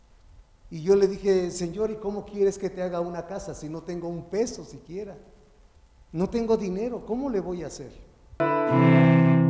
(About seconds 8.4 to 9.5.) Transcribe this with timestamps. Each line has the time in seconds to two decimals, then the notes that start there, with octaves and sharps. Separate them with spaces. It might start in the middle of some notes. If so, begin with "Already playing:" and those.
Already playing: D3 E4 B4
8.71 C3 E3